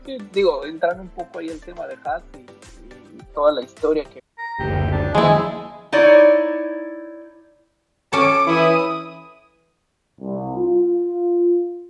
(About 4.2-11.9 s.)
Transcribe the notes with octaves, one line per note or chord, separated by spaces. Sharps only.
A#5
F#1 D2 G4
D4
D#3 F3 G#3 A#3 E4 G#4
D#4 E4 C#5 D5
C#4 A4 D6
E3 E4 D#6
C2
F4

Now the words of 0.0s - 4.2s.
digo, entrando un poco ahí el tema de Haas y, y toda la historia que